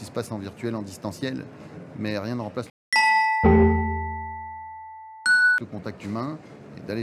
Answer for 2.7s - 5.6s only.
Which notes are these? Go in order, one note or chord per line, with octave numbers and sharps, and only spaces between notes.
A5 B6
E2 A3 G4
F#6